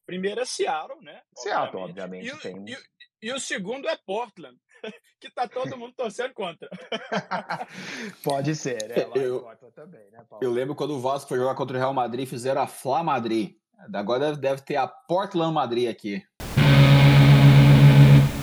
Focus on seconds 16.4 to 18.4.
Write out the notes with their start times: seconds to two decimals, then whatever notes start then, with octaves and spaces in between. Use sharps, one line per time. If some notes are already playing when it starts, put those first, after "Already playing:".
16.57 D2 C#3